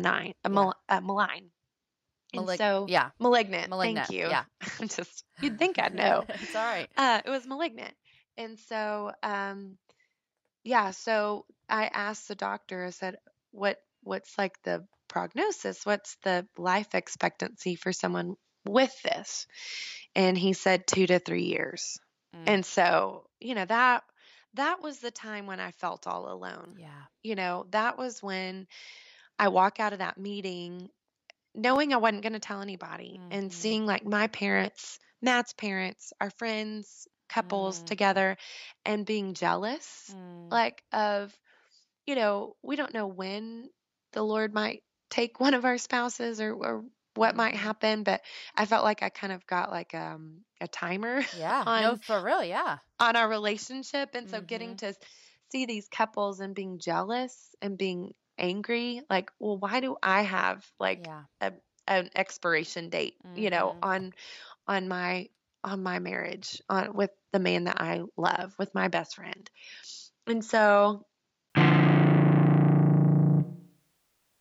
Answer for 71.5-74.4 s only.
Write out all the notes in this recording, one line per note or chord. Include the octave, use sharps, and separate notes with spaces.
D3 F3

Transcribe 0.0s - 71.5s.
malign, a mal- uh, malign. And Malig- so yeah, malignant. Malignant, Thank you. yeah. I'm just you'd think I'd know. it's all right. Uh, it was malignant. And so, um, yeah, so I asked the doctor, I said, what what's like the prognosis? What's the life expectancy for someone with this? And he said two to three years. Mm. And so, you know, that that was the time when I felt all alone. yeah. You know, that was when I walk out of that meeting knowing I wasn't going to tell anybody Mhm. and seeing like my parents, Matt's parents, our friends, couples Mm. together and being jealous Mm. like of you know, we don't know when the Lord might take one of our spouses or, or what might Mhm. happen, but I felt like I kind of got like um a timer yeah. no, for real. Yeah. on our relationship and so getting Mhm. to see these couples and being jealous and being angry like well why do i have like yeah. an expiration date you know Mhm. on on my on my marriage on with the man that i love with my best friend and so